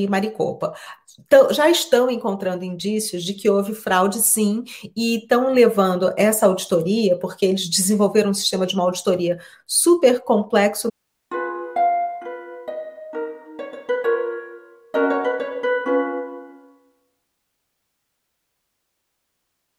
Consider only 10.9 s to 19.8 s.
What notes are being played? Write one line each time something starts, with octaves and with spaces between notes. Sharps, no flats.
F4 G#4 B4
F5
F4 B4
D#5
D#4 A#4
C#5
C#5
B4
F4 A#4 C#5
C#4 F#4 A#4 D#5
C#5
B4
C#5
B4
C#4 F4 B4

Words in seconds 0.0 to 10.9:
em Maricopa. Já estão encontrando indícios de que houve fraude, sim, e estão levando essa auditoria, porque eles desenvolveram um sistema de uma auditoria super complexo,